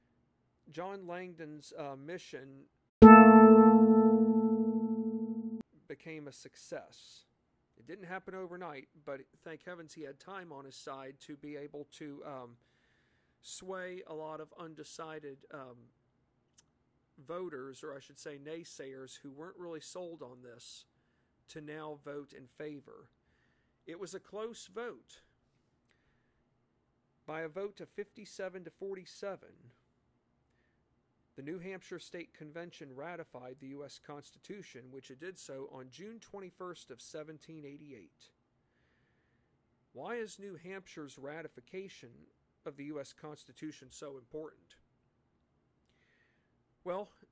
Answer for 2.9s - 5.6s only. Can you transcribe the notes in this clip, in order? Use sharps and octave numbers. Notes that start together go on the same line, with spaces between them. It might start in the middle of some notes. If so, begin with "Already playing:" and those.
A3 A#3 A4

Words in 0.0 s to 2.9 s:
John Langdon's uh, mission